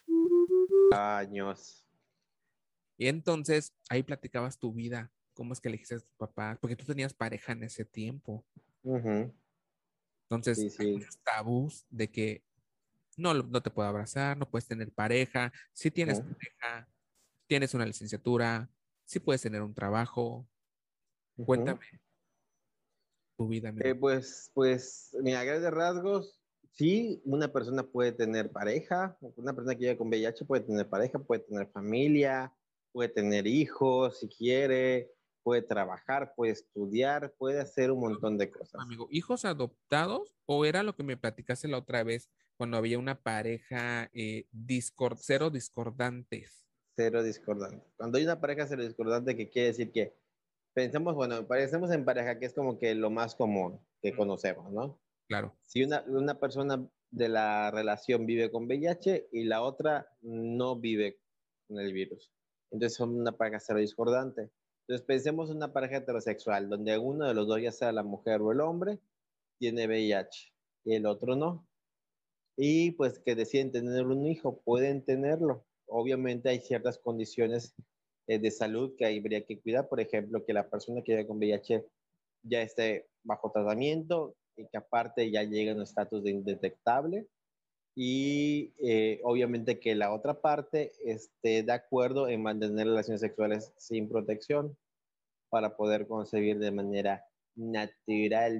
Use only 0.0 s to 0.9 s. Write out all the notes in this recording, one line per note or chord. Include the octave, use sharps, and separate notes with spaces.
E4
F#4
F4
F#4
G4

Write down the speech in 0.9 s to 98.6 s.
años. Y entonces ahí platicabas tu vida, cómo es que elegiste a tus papás, porque tú tenías pareja en ese tiempo. Entonces, hay muchos tabús de que no, no te puedo abrazar, no puedes tener pareja, si tienes pareja, tienes una licenciatura, si puedes tener un trabajo. Cuéntame tu vida. Eh, pues, pues, mira, grandes rasgos, sí, una persona puede tener pareja, una persona que vive con VIH puede tener pareja, puede tener familia, puede tener hijos si quiere, puede trabajar, puede estudiar, puede hacer un montón de cosas. Amigo, ¿hijos adoptados o era lo que me platicaste la otra vez cuando había una pareja eh, discord, cero discordantes? Cero discordante. Cuando hay una pareja cero discordante, que quiere decir que pensemos, bueno, parecemos en pareja, que es como que lo más común que conocemos, ¿no? Claro. Si una, una persona de la relación vive con VIH y la otra no vive con el virus. Entonces son una pareja cero discordante. Entonces pensemos en una pareja heterosexual, donde uno de los dos, ya sea la mujer o el hombre, tiene VIH y el otro no. Y pues que deciden tener un hijo, pueden tenerlo obviamente hay ciertas condiciones eh, de salud que habría que cuidar, por ejemplo, que la persona que vive con VIH ya esté bajo tratamiento y que aparte ya llegue en un estatus de indetectable y eh, obviamente que la otra parte esté de acuerdo en mantener relaciones sexuales sin protección para poder concebir de manera natural,